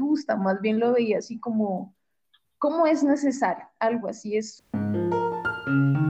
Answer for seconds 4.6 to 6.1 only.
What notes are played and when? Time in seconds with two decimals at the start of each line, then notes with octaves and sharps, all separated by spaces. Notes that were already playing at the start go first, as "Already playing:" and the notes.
4.74 G#2
4.94 F3
5.12 A#4
5.32 A5
5.45 F6
5.67 C#3
5.95 D#3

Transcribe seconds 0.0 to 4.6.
gusta, más bien lo veía así como, como es necesario, algo así, es